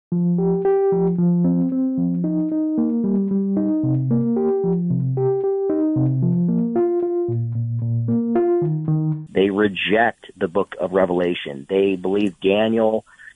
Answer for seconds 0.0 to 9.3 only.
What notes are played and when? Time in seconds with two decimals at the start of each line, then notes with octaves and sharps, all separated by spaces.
0.12 F3
0.38 G4
0.65 G4
0.92 F3
1.18 F3
1.44 C4
1.72 C4
1.97 F3
2.24 D#4
2.52 D#4
2.78 A#3
3.04 G3
3.31 G3
3.57 D#4
3.83 C3
4.11 A#3
4.36 G4
4.64 F3
4.90 C3
5.17 G4
5.44 G4
5.70 D#4
5.96 C3
6.22 F3
6.49 A#3
6.76 F4
7.03 F4
7.28 A#2
7.55 A#2
7.82 A#2
8.08 A#3
8.36 F4
8.62 D#3
8.88 D#3